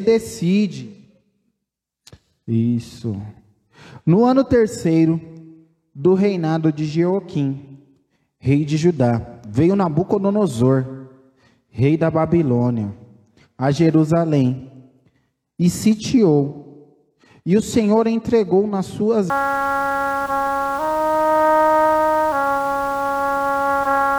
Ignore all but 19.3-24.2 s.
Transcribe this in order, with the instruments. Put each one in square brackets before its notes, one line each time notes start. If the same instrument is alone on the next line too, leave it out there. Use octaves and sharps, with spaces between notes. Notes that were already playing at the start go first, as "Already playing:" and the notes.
Already playing: [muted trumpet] C#4
C#4
D#4
C#4
C#4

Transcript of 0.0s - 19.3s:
decide. Isso. No ano terceiro do reinado de Jeoquim, rei de Judá, veio Nabucodonosor, rei da Babilônia, a Jerusalém e sitiou e o Senhor entregou nas suas